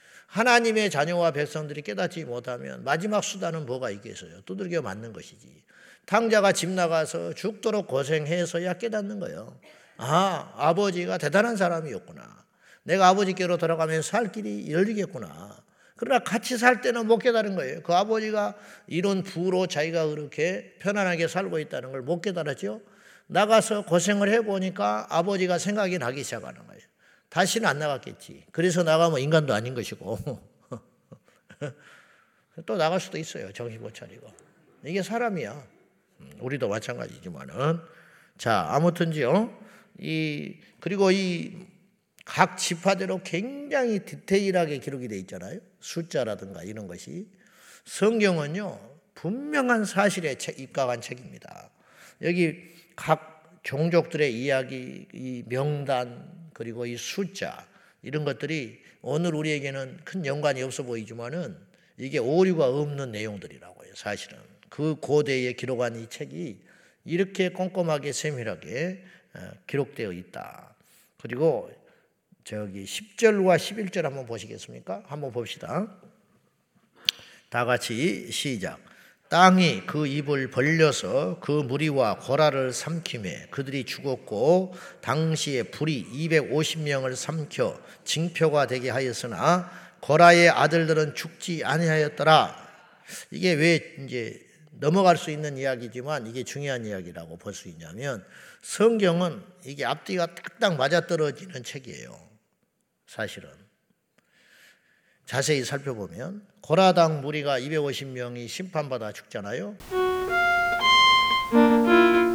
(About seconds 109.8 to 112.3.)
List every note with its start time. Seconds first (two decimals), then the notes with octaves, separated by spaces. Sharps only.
109.91 F#4
110.30 F5
110.81 C6
111.52 A#3 D4
111.85 E4 F4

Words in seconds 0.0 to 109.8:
하나님의 자녀와 백성들이 깨닫지 못하면 마지막 수단은 뭐가 있겠어요? 두들겨 맞는 것이지. 탕자가 집 나가서 죽도록 고생해서야 깨닫는 거예요. 아, 아버지가 대단한 사람이었구나. 내가 아버지께로 돌아가면 살 길이 열리겠구나. 그러나 같이 살 때는 못 깨달은 거예요. 그 아버지가 이런 부로 자기가 그렇게 편안하게 살고 있다는 걸 못 깨달았죠. 나가서 고생을 해보니까 아버지가 생각이 나기 시작하는 거예요. 다시는 안 나갔겠지. 그래서 나가면 인간도 아닌 것이고. 또 나갈 수도 있어요. 정신 못 차리고. 이게 사람이야. 음, 우리도 마찬가지지만은. 자, 아무튼지요. 이, 그리고 이 각 지파대로 굉장히 디테일하게 기록이 되어 있잖아요. 숫자라든가 이런 것이. 성경은요, 분명한 사실에 입각한 책입니다. 여기 각 종족들의 이야기, 이 명단, 그리고 이 숫자, 이런 것들이 오늘 우리에게는 큰 연관이 없어 보이지만은 이게 오류가 없는 내용들이라고요, 사실은. 그 고대에 기록한 이 책이 이렇게 꼼꼼하게 세밀하게 어, 기록되어 있다. 그리고 저기 10절과 11절 한번 보시겠습니까? 한번 봅시다. 다 같이 시작. 땅이 그 입을 벌려서 그 무리와 고라를 삼키매 그들이 죽었고 당시에 불이 250명을 삼켜 징표가 되게 하였으나 고라의 아들들은 죽지 아니하였더라. 이게 왜 이제 넘어갈 수 있는 이야기지만 이게 중요한 이야기라고 볼 수 있냐면 성경은 이게 앞뒤가 딱딱 맞아떨어지는 책이에요. 사실은. 자세히 살펴보면 고라당 무리가 250명이 심판받아 죽잖아요.